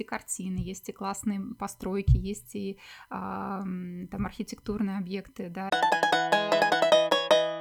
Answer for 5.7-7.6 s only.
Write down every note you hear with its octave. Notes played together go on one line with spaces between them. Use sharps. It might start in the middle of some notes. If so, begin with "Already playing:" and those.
E3 F#5
A5
E3 G#5
G#5
E3 F#5
G#3 G#5
E3 E5
G#5
E3 F#5
E5
E3 D#5
E3 C#5
E3 D#5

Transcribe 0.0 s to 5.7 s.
и картины, есть и классные постройки, есть и там архитектурные объекты, да,